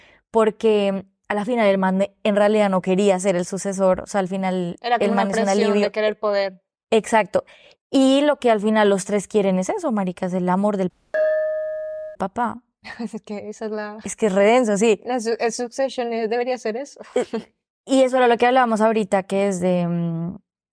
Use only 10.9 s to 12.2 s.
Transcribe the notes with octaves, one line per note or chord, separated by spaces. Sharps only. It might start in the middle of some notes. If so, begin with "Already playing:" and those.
D#5 G#6